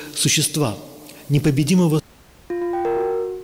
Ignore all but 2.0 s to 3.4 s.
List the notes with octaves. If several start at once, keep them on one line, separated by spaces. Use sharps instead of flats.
F4
F4
G5
A#4
F#4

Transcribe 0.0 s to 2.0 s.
существа– непобедимого